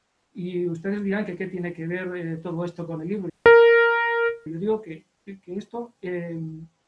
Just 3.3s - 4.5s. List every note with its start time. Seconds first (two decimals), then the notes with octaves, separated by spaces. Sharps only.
3.46 A#4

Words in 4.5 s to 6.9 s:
Yo digo que, que esto eh,